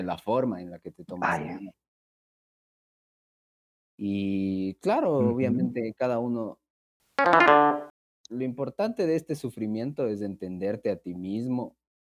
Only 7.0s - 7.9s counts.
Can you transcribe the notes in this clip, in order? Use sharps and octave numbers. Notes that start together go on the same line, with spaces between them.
C#4
F3
E3
F4
D3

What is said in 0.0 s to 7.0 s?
la forma en la que te toma sanar. Y claro, obviamente cada uno,